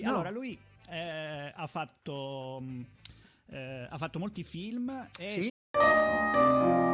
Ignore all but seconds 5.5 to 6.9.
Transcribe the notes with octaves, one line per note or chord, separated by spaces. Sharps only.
D5
D2 D#5
D2
C3 D5
F3